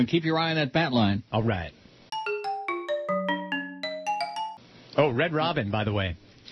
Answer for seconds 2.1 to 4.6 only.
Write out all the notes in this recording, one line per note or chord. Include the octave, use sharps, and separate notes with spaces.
A5
G#4
G5
F4
D5
F#3
D4
C#4
D#5
G#5
F5
A5